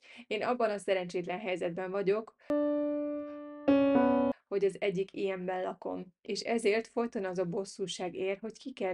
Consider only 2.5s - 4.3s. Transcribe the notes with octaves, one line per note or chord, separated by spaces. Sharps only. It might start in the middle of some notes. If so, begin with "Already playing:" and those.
Already playing: D4
C#4
B3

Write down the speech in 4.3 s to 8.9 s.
hogy az egyik ilyenben lakom, és ezért folyton az a bosszúság ér, hogy ki kell